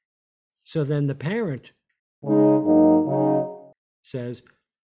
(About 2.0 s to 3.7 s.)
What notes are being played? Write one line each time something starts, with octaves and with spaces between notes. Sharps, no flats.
C#3 G#3 D#4
G#2 F#3 A#3 D#4
C#3 F#3 D#4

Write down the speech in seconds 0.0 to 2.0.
So then the parent